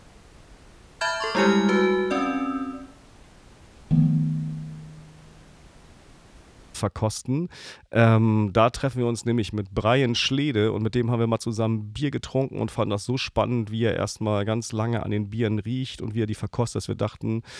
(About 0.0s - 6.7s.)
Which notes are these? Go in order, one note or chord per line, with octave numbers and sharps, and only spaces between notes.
E5 A5 B5 F6 G6 G#6
A4 C6 C#6
G3 G#3 E4 G4 G#5 F6
F#4 B4 G#5
C4 C#4 D5 E6
D#3 F3 A3 B3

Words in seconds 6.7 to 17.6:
verkosten. Ähm, da treffen wir uns nämlich mit Brian Schlede und mit dem haben wir mal zusammen Bier getrunken und fanden das so spannend, wie er erstmal ganz lange an den Bieren riecht und wie er die verkostet, dass wir dachten,